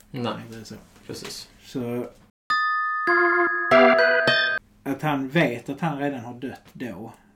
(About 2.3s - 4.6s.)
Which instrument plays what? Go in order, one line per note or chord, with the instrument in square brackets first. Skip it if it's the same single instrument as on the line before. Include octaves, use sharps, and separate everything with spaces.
[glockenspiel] D#6 A6
[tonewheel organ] F4 [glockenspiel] G#6
[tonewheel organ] B3 G4 F5 [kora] E5
[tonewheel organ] B4 [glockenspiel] G6
[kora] D#5 [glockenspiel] G6 [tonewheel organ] A6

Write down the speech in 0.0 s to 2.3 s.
Nej. Så. precis. Så